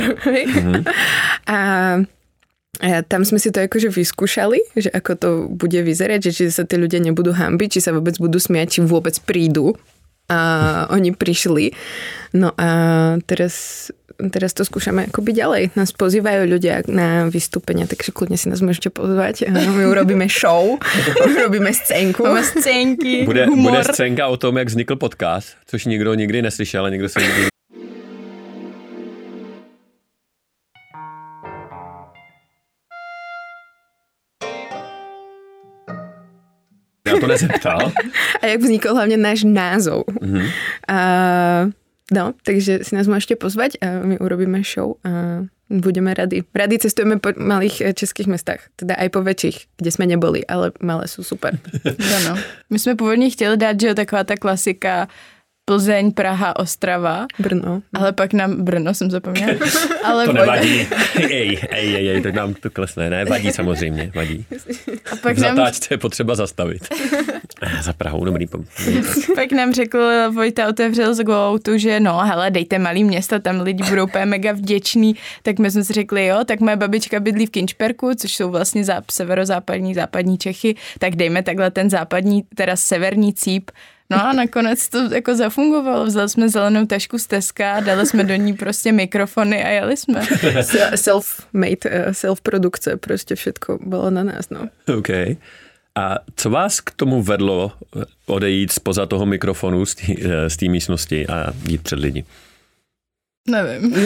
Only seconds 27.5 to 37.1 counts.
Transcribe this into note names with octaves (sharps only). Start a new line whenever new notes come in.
G3 A#3 B3 D#4 F4 A4
F#5
D#3
G1 E2 D#3 G3 C5
F2 C#3
F5
F5
G3 A#3 C4 A4 C#5
C4 D4 D#4 G4
A#1 D#4 D#5